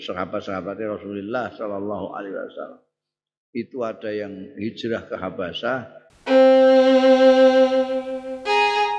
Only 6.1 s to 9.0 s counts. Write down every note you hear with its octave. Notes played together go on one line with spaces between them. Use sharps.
C4
G#4 A#5